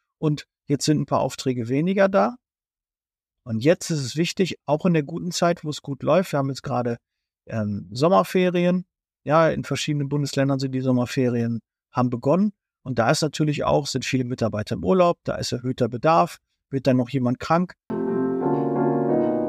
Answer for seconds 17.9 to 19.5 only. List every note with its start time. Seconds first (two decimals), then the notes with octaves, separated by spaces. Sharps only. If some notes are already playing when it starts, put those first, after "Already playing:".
Already playing: C3 F3 A3 C4
18.08 C3 F3 A3 C4
18.41 D3 F#3 A#3 C#4 F4
18.75 D3 F#3 A#3 C#4 F4
19.08 A#2 F#3 B3 D#4